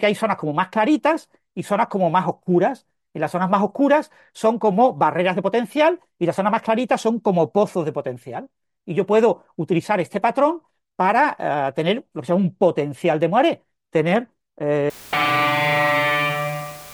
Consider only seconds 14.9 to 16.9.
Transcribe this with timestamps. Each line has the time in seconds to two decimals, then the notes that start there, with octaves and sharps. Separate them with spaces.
15.13 D5 F#5